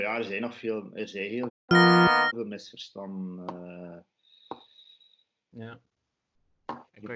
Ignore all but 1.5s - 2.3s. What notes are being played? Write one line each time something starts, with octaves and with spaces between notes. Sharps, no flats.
D#3 F3 A#3 B3 F6 A#6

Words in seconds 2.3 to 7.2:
veel misverstanden. eh. Ja. En kan